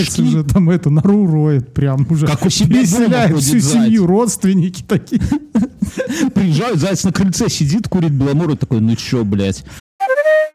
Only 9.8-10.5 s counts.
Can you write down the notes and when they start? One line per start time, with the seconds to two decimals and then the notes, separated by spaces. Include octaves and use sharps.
10.00 G5
10.08 C5
10.16 D5
10.24 D#5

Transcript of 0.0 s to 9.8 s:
кабачки. уже там это нору роет прям уже. Как у себя дома всю заяц. семью, родственники такие. Приезжают, заяц на крыльце сидит, курит беломор, и такой, ну чё, блядь,